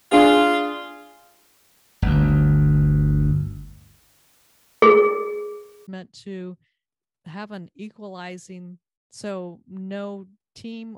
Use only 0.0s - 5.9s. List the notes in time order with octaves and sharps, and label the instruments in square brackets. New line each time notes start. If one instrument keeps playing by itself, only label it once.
[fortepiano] D4 G#4 [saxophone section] F4
[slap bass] G1 D2
[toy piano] G#4